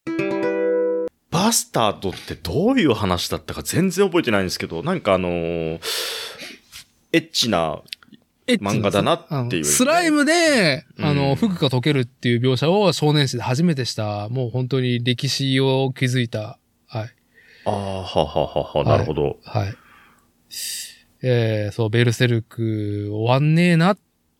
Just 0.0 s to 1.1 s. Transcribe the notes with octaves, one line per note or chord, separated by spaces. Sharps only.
E4
G3
E4
B4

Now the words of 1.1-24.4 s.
バスタードってどういう話だったか全然覚えてないんですけど、なんかあのーエッチな、エッチな漫画だなっていうスライムで、あうの、ん服が溶けるっていう描写を少年誌で初めてした、もう本当に歴史を築いた、はい。ああ、はははは、なるほど。はい。えー、そう、ベルセルク終わんねえなっ